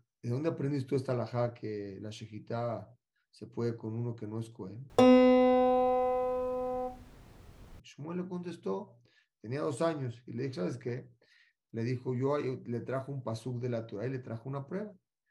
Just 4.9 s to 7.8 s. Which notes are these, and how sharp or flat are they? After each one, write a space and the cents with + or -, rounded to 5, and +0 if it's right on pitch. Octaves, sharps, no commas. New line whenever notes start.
B3 +40